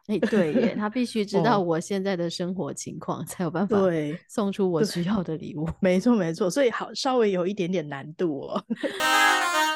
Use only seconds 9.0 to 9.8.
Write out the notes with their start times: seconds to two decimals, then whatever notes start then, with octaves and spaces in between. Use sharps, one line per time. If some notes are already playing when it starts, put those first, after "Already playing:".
Already playing: C4 D#4
9.13 G#4
9.27 F#4
9.40 F4
9.54 D#4